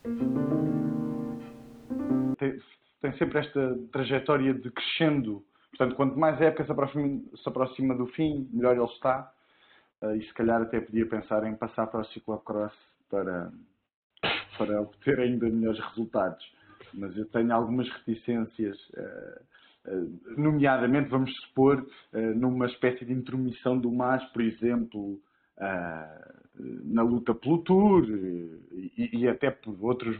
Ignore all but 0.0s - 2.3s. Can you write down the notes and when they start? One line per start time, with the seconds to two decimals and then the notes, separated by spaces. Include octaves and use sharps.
0.05 A#3
0.20 C3 C4
0.36 D3 D4
0.51 D#3 D#4
0.66 A#3
1.90 C4
1.99 D4
2.09 C3 C4